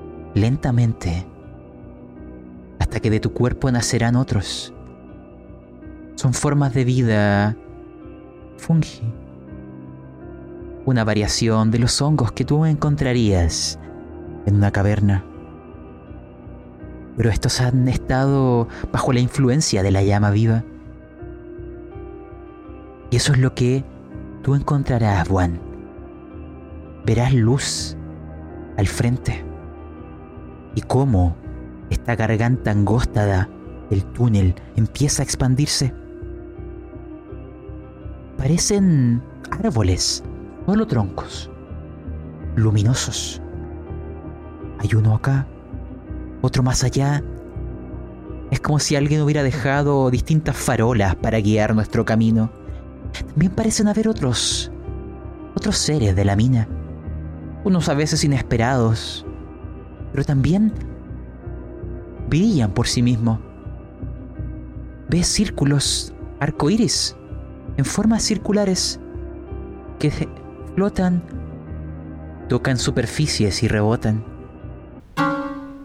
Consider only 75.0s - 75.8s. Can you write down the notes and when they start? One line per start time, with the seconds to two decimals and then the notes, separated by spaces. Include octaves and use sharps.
75.17 C#4 D4 C5 C#5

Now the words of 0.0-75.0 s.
lentamente, hasta que de tu cuerpo nacerán otros. Son formas de vida fungi, una variación de los hongos que tú encontrarías en una caverna. Pero estos han estado bajo la influencia de la llama viva y eso es lo que tú encontrarás, Juan. Verás luz al frente. Y cómo esta garganta angosta del túnel empieza a expandirse. Parecen árboles, solo troncos, luminosos. Hay uno acá, otro más allá. Es como si alguien hubiera dejado distintas farolas para guiar nuestro camino. También parecen haber otros, otros seres de la mina, unos a veces inesperados, pero también brillan por sí mismos. Ves círculos arcoíris en formas circulares que flotan, tocan superficies y rebotan.